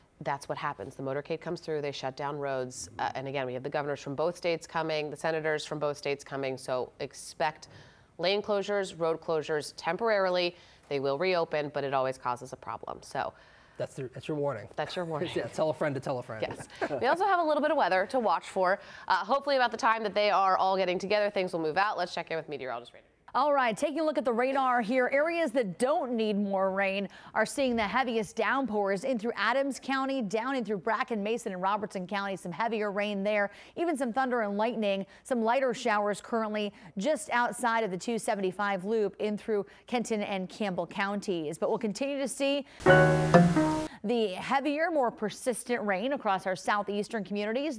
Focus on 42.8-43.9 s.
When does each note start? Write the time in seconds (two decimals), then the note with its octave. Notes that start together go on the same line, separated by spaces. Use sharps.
42.86 D#2 F#4 C#5 F#6
43.34 F3
43.56 D#4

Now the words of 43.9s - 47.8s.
the heavier, more persistent rain across our southeastern communities.